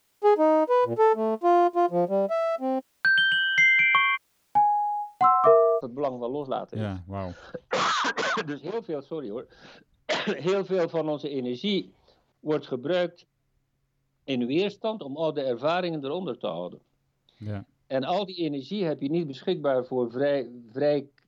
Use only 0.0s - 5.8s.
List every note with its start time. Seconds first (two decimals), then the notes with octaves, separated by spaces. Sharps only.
0.24 G#4
0.38 D#4
0.70 B4
0.85 A#2
0.99 A4
1.15 A3
1.44 F4
1.76 F4
1.91 F3
2.09 G3
2.30 E5
2.61 C4
3.05 G6
3.18 G7
3.32 F#7
3.58 C7
3.79 D7
3.95 C#6
4.55 G#5
5.21 F#5 C6 E6
5.44 A#4 E5 D6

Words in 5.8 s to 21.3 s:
het belang van loslaten is. Ja, wauw. dus heel veel, sorry hoor, heel veel van onze energie wordt gebruikt in weerstand om al de ervaringen eronder te houden. Ja. En al die energie heb je niet beschikbaar voor vrij, vrij,